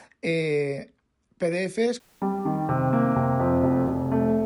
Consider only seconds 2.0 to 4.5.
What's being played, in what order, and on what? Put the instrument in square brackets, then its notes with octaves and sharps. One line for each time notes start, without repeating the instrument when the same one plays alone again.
[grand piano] G3
D#3
C3
A#3
C3
F2
F1
F1
A3